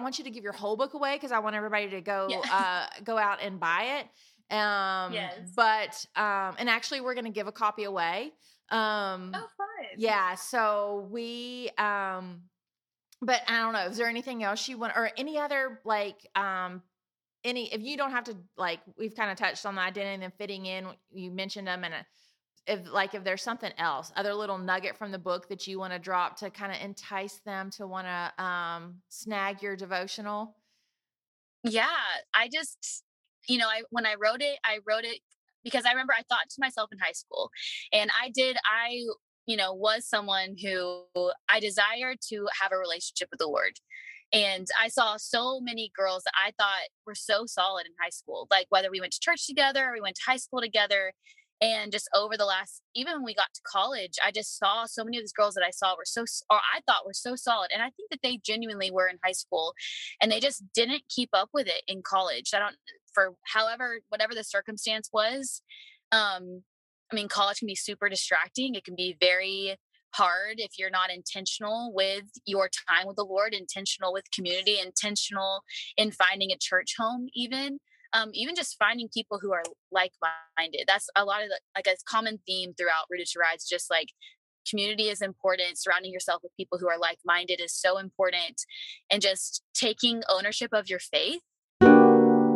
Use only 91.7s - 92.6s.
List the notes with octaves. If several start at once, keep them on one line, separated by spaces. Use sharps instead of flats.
D3 A#3 F#4 G4 B4